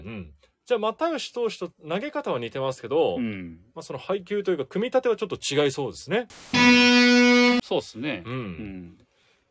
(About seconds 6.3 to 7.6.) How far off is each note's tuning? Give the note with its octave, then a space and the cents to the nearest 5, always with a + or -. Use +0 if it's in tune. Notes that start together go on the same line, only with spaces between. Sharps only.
B3 -15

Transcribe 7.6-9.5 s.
そうですね。う。うんん。